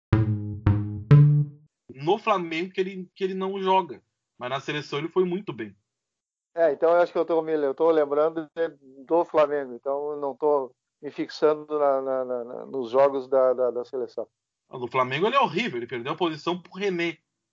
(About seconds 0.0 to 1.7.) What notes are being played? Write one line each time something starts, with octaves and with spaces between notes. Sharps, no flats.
A2
G#2
G#2
D3